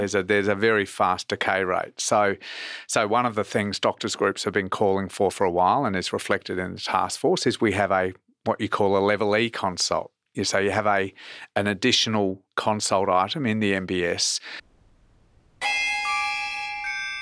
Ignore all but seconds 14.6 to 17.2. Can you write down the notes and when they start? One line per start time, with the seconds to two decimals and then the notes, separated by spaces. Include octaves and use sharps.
15.62 G#5 B6 C7 E7
16.05 D6 D7
16.84 G6 C#7